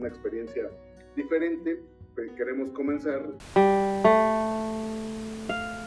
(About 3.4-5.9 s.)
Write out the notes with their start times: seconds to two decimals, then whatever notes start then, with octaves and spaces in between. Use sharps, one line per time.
3.56 G3
4.04 A3
5.49 F5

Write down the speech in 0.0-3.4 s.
una experiencia diferente. Queremos comenzar